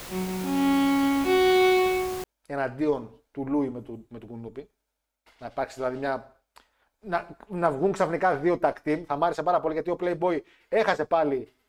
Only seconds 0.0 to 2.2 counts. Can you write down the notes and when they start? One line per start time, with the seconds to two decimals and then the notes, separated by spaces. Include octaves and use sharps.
0.10 F#3
0.46 C#4
1.28 F#4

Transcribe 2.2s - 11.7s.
εναντίον του Λούι με του, με του Κουνούπι. Να υπάρξει δηλαδή μια. Να, να βγουν ξαφνικά δύο tag team. Θα μ' άρεσε πάρα πολύ γιατί ο Playboy έχασε πάλι